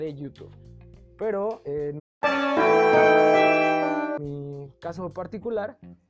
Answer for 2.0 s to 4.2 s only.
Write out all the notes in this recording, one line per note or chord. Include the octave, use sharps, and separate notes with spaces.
C#4 D5 A5
E3 A3 E4 F#4 G5
D#4 F#5
G4 E5
D4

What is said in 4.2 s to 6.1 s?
mi caso particular,